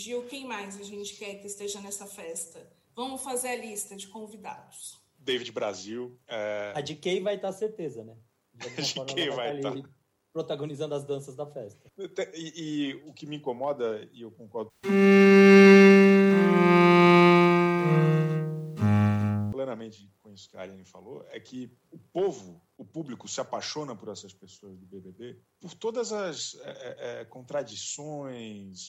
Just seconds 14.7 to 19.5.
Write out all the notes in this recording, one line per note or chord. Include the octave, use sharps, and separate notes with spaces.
G3
F3
D#3
G#2